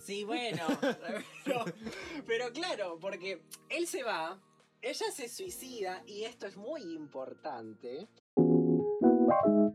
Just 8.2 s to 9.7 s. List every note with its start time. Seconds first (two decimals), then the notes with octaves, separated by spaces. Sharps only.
8.37 E3 B3 C#4 F4 F#4 G#4
8.79 G#4
9.01 A#3 B3 E4 F#4 B4 F#5
9.28 D5 D#5 F5 G5 C6 C#6
9.43 G#3 D#4 G#4 E5